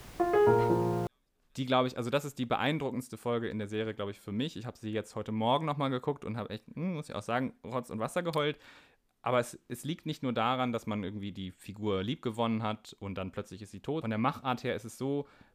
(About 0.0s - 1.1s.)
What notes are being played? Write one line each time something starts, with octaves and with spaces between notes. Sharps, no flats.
F4
G#4
A#2 A#4
F3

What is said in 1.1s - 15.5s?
die glaube ich, also das ist die beeindruckendste Folge in der Serie, glaube ich, für mich. Ich habe sie jetzt heute Morgen nochmal geguckt und habe echt, hm, muss ich auch sagen, Rotz und Wasser geheult. Aber es, es, liegt nicht nur daran, dass man irgendwie die Figur lieb gewonnen hat und dann plötzlich ist sie tot. Von der Machart her ist es so,